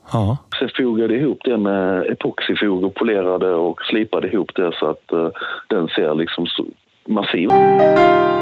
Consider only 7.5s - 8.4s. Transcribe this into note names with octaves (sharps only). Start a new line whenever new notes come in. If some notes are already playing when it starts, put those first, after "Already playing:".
Already playing: C3 D#3 G3 C#4 G4 G5 G#5
D#4 D#5
F4 F5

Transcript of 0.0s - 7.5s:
Ja. Sen fogade jag ihop det med epoxifog och polerade och slipade ihop det så att eh, den ser liksom så massiv